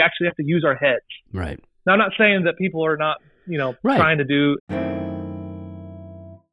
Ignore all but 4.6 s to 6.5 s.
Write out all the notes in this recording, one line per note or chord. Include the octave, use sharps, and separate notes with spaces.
F#2 D#3 A3 C4 E4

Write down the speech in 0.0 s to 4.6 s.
actually have to use our heads. Right. Now I'm not saying that people are not, you know, right. trying to do